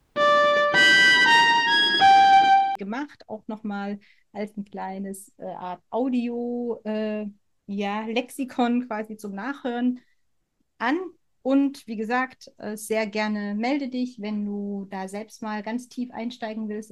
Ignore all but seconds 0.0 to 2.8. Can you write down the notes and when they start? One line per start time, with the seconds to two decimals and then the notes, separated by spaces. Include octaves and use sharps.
0.18 D5
0.75 B5 G6
1.28 A#5
1.68 G#6
2.01 G5